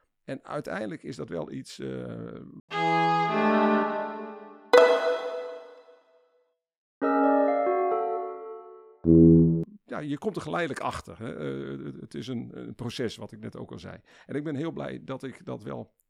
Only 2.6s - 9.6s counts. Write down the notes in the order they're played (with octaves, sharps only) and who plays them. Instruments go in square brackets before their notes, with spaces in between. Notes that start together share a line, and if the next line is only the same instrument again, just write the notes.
[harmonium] E3 [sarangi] G#4
[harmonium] G#3 D4 G4 [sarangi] A3
[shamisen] B4 E5
[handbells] C#4 G#4 A#4 D#5 E6
D5
F5
F#4
A4
[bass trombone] E2